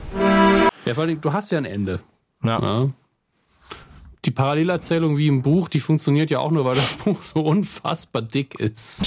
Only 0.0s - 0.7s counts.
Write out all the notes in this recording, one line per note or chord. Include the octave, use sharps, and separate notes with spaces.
G3 A#3 E4